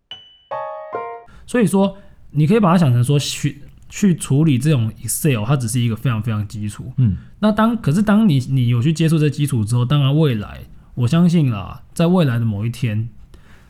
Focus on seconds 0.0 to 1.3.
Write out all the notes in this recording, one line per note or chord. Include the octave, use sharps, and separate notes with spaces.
F#7
C#5 D#5 G#5 A5 C#6
A#4 F5 C6